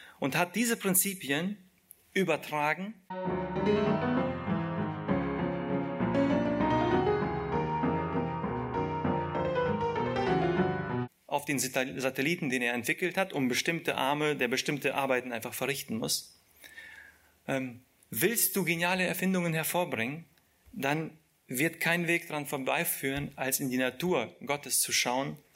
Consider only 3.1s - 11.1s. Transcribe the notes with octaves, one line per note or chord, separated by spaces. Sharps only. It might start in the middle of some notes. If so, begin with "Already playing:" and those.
Already playing: F#3
D2 D3 F3
F#2 D#3 G3
G#3
A3
G2 D#3 A3
B3
F2 C3 F3 C4
G#2 E3
G#2 D#3
C#2 C#3 F3 C#4
E2 C#3 F3
E2 C#3 F3
C2 A#2 F3
C#4
C2 A#2 F3 D4
D4
C#2 B2 D#4
D#4
F4
F2 C3 D#3 F#4
G#4
C#2 C3 E3
D#2 D#3 A#4
F2 C#3 E3
F2 C3 E3 A#4
C#2 B2
F#2 D#3 A#4
F2 D3 F3
D2 D3 F3 C5
C5
B4
G#2 D#3 A#4
A#4
E2 B2 A4
C5
G4
D2 C#3 E3 F#4
F4
G2 D3 F3 F#4
B2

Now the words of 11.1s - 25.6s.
auf den Satelliten, den er entwickelt hat, um bestimmte Arme, der bestimmte Arbeiten einfach verrichten muss. Ähm, willst du geniale Erfindungen hervorbringen, dann wird kein Weg daran vorbeiführen, als in die Natur Gottes zu schauen